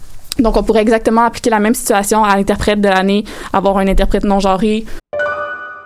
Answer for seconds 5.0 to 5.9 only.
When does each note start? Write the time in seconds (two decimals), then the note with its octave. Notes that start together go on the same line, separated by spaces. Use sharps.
5.13 D5
5.19 F#6
5.26 D6
5.32 D#6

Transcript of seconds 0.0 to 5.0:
Donc, on pourrait exactement appliquer la même situation à l'interprète de l'année, avoir un interprète non genré